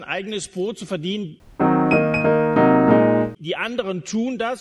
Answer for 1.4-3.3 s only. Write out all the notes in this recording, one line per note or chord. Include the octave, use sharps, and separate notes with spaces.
D#3 F#3 C4 D#4
D#3 A#3 D#4 D#7
D#7
D#3 A#3 D#4
C3 F#3 A#3 D#4
A#2 G#3 D#4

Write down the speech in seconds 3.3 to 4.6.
Die anderen tun das